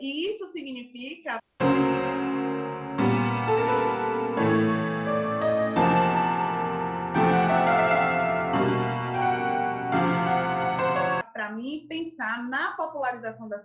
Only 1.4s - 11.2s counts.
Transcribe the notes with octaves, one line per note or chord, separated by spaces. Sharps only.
D2 C#3 F#3 A#3 C5
A#2 G3 B3
A4
A#4
B4
A2 E3 A3 C#5
D5
D#5
E2 C3 F3 A#3 A5
E2 C3 F3 A3 G5
F#5
E5
F5
E5
F5
B2 G3 A#3
G5
F#5
D2 C3 F3 F5
F#5
F#5
C5
C#5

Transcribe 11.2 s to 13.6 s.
para mim, pensar na popularização da